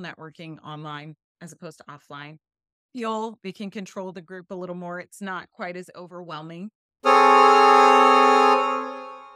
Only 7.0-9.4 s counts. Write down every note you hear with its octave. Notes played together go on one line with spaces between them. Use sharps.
C4 G#4 A4 C#5 D#6 F6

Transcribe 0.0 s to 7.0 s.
networking online as opposed to offline feel they can control the group a little more. It's not quite as overwhelming.